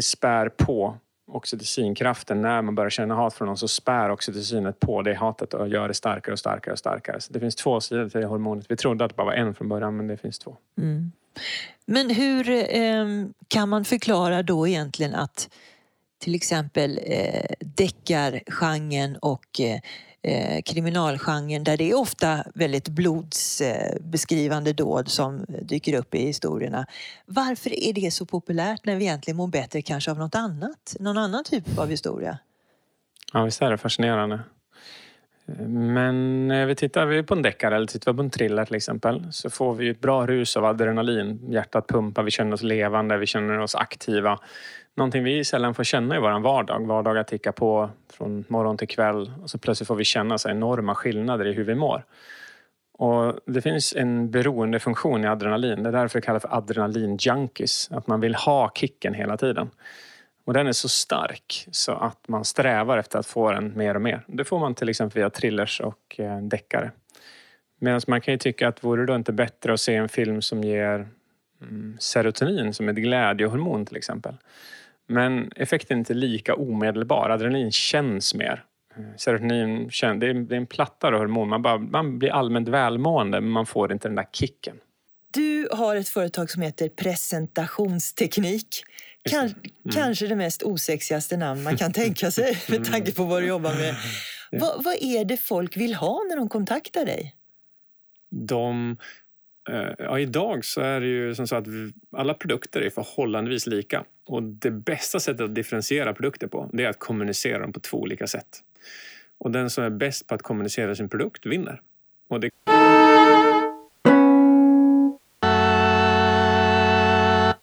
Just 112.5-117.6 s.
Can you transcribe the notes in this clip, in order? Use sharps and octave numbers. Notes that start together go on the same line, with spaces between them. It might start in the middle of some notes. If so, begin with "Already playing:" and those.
D#4 A4
B3 C#4
F#2 A3 A4 E5 F#5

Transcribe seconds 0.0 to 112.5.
spär på oxytocinkraften. När man börjar känna hat från någon så spär oxytocinet på det hatet och gör det starkare och starkare och starkare. Så det finns två sidor till det hormonet. Vi trodde att det bara var en från början men det finns två. Mm. Men hur eh, kan man förklara då egentligen att till exempel eh, deckargenren och eh, eh, kriminalgenren där det är ofta väldigt blodsbeskrivande dåd som dyker upp i historierna. Varför är det så populärt när vi egentligen mår bättre kanske av något annat? Någon annan typ av historia? Ja, visst är det fascinerande. Men när vi tittar på en deckare eller tittar på en thriller till exempel så får vi ett bra rus av adrenalin. Hjärtat pumpar, vi känner oss levande, vi känner oss aktiva någonting vi sällan får känna i vår vardag. Vardagar tickar på från morgon till kväll och så plötsligt får vi känna så enorma skillnader i hur vi mår. Och det finns en beroendefunktion i adrenalin. Det är därför det kallas för adrenalin-junkies. Att man vill ha kicken hela tiden. Och den är så stark så att man strävar efter att få den mer och mer. Det får man till exempel via thrillers och eh, deckare. Medan man kan ju tycka att vore det då inte bättre att se en film som ger mm, serotonin som ett glädjehormon till exempel. Men effekten är inte lika omedelbar. Adrenalin känns mer. Eh, serotonin känns, det, är, en plattare hormon. Man, bara, man blir allmänt välmående men man får inte den där kicken. Du har ett företag som heter Presentationsteknik. Kan, mm. Kanske det mest osexigaste namn man kan tänka sig med tanke på vad du jobbar med. Vad, vad är det folk vill ha när de kontaktar dig? De Eh, ja, idag så är det ju som så att alla produkter är förhållandevis lika. Och det bästa sättet att differentiera produkter på det är att kommunicera dem på två olika sätt. Och den som är bäst på att kommunicera sin produkt vinner. Och det